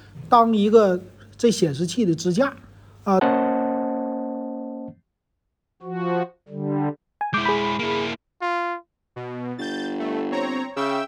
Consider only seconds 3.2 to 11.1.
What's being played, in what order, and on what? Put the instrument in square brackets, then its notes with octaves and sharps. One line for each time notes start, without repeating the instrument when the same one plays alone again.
[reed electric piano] A#3 C#4 C5 D#5 F#5 A5
[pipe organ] F3 F#4
D3 G3
[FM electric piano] G#5
[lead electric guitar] G#3 E4 [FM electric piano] D6 G6
[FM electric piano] G#4 B5
[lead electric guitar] A#3 E4
[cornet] F4
[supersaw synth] B2
[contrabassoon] G1 [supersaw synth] G6 A6
[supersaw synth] A3
C4 C#5 A#5
[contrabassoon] C#3 [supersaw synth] E5 G5 E6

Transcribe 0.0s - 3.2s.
当一个这显示器的支架啊。